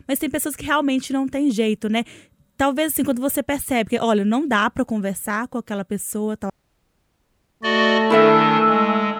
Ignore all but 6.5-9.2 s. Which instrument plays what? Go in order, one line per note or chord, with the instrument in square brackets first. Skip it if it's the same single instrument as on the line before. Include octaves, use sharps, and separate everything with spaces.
[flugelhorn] A3 [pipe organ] F#4 D5 D#5
[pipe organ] D#3 D4 [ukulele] E4 A4 E5 [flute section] G#5 E6
[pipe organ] G#3